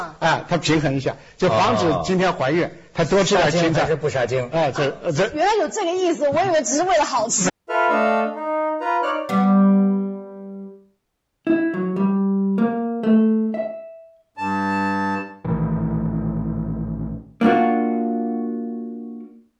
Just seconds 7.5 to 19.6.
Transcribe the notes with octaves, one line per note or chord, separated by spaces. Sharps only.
F4 A4 B4 E5 F6
A3 D4 A4 D#5 F5 E6
D#4
F4 B4 A#5
D#4 C#5 D5 F6 F#6
G3 B3
E4
F#3
G3
A#3
A3
E5
G2 A5
A#1 A2 D#3 E3
A#3 D4 F4 F#4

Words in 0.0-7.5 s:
哎，它平衡一下，就防止哦。今天怀孕，它多吃点青菜还是不杀精哎，这呃这原来有这个意思，我以为只是为了好吃。